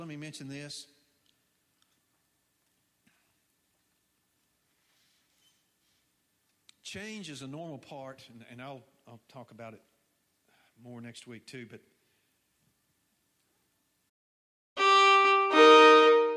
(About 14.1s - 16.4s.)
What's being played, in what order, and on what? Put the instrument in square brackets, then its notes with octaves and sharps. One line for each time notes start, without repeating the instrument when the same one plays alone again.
[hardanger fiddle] G4
[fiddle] D#4 A#4 [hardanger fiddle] D#5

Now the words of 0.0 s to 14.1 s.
Let me mention this. Change is a normal part, and, and I'll, I'll talk about it more next week too, but